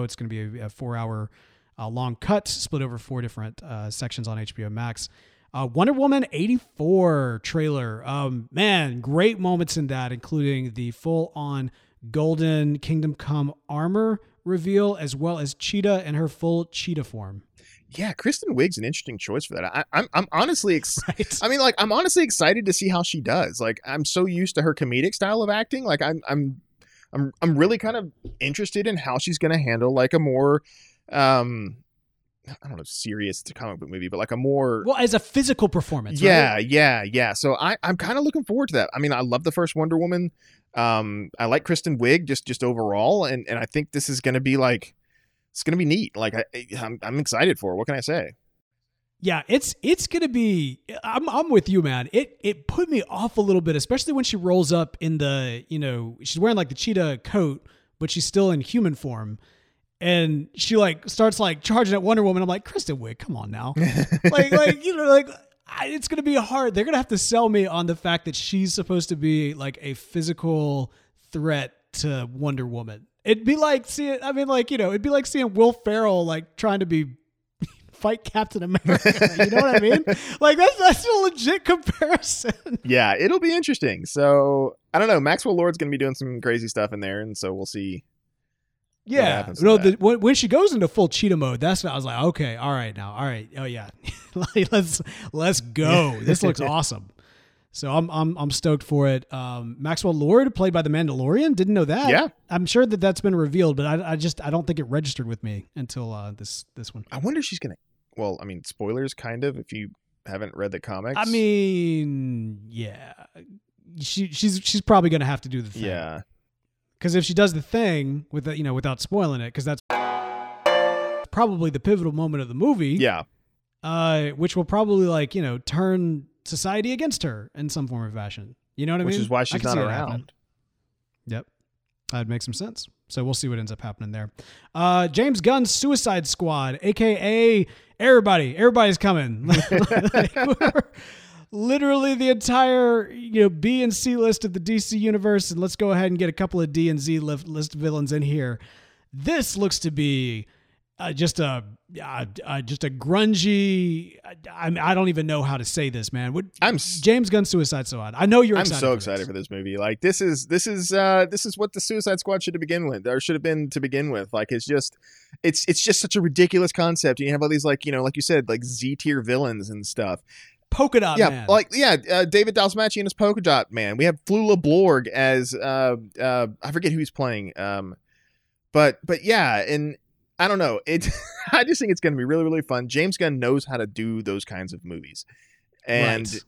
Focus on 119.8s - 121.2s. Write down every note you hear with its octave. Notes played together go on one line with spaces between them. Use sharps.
B2 G#3 B3
F3 A#3 D5